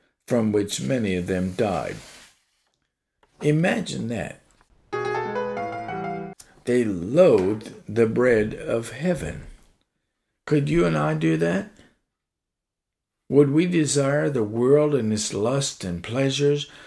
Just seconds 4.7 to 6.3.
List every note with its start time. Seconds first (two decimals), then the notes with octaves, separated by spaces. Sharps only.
4.93 B2 G#4
5.05 G#4
5.15 A4
5.25 G#3
5.35 B4
5.57 A2 F5
5.72 F5
5.88 E3 G3 F#5
6.04 F5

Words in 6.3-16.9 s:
They loathed the bread of heaven. Could you and I do that? Would we desire the world and its lust and pleasures